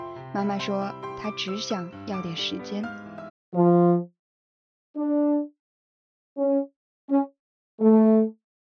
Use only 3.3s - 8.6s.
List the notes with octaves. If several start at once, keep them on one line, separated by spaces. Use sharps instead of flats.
F3
D4
C#4
C#4
A3